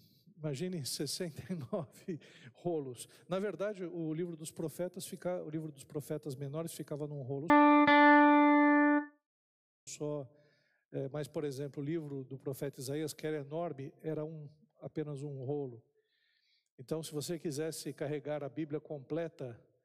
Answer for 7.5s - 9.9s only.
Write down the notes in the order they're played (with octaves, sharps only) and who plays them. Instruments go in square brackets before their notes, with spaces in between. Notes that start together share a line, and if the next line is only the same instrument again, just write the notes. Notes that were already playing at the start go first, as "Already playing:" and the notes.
Already playing: [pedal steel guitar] D4
D4